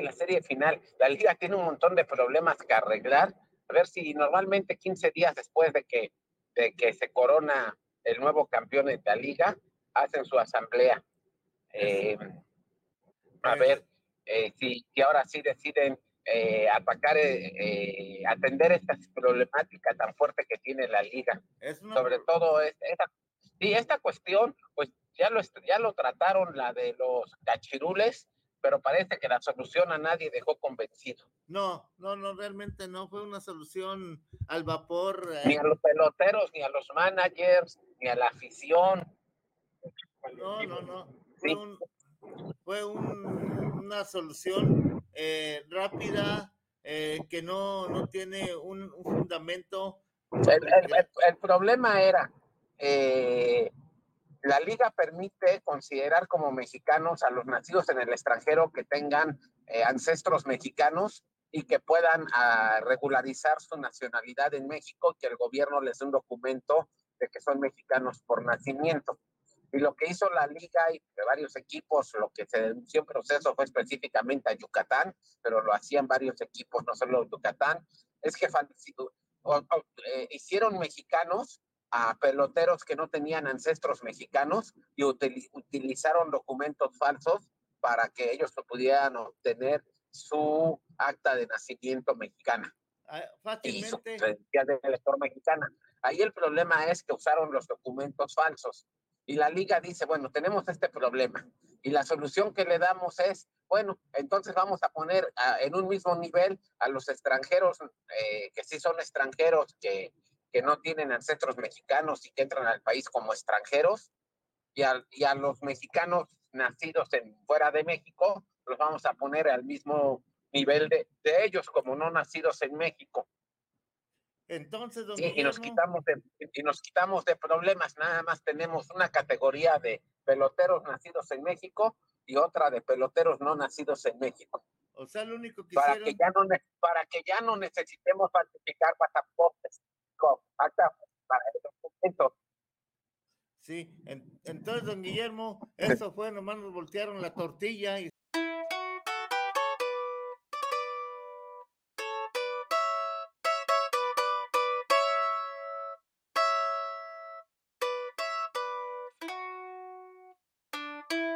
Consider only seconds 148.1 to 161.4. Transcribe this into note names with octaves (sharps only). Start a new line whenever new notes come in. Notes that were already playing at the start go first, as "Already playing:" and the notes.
E4
F#4
F#4 A4
G4 B4
A4 C#5
B4 D5
D5
C#5
B4 D5
A4 C#5
B4 D5
C#5 E5
C#5 E5
C#5 E5
B4 D5
B4 D5
B4 D5
C#5 E5
C#5 E5
B4 D5
C#5 E5
B4 D5
E4
F#4
D4
E4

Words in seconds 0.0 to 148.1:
la serie final, la liga tiene un montón de problemas que arreglar. A ver si normalmente 15 días después de que de que se corona el nuevo campeón de la liga, hacen su asamblea. Eh, a ver eh, si, ahora sí deciden eh, atacar, atender esta problemática tan fuerte que tiene la liga. Sobre todo esta, y esta cuestión, pues ya lo, ya lo trataron la de los cachirules, pero parece que la solución a nadie dejó convencido. No, no, no, realmente no fue una solución al vapor. Eh. Ni a los peloteros, ni a los managers, ni a la afición. No, no, no. Fue, una solución eh, rápida eh, que no, no tiene un, fundamento. El, problema era la liga permite considerar como mexicanos a los nacidos en el extranjero que tengan eh, ancestros mexicanos y que puedan ah, regularizar su nacionalidad en México, que el gobierno les dé un documento de que son mexicanos por nacimiento. Y lo que hizo la liga y de varios equipos, lo que se denunció en proceso fue específicamente a Yucatán, pero lo hacían varios equipos, no solo Yucatán, es que eh, hicieron mexicanos a peloteros que no tenían ancestros mexicanos y utilizaron documentos falsos para que ellos pudieran obtener su acta de nacimiento mexicana. Ah, y su credencial de elector mexicana. Ahí el problema es que usaron los documentos falsos. Y la liga dice, bueno, tenemos este problema y la solución que le damos es, bueno, entonces vamos a poner en un mismo nivel a los extranjeros eh, que sí son extranjeros que que no tienen ancestros mexicanos y que entran al país como extranjeros, y a, los mexicanos nacidos en, fuera de México, los vamos a poner al mismo nivel de, de ellos como no nacidos en México. Entonces, don Sí, y nos Guillermo, quitamos de, y nos quitamos de problemas. Nada más tenemos una categoría de peloteros nacidos en México y otra de peloteros no nacidos en México. o sea, lo único que Para hicieron, que ya no para que ya no necesitemos falsificar pasaportes. Documento. sí, en- entonces, don Guillermo, eso fue, nomás nos voltearon la tortilla y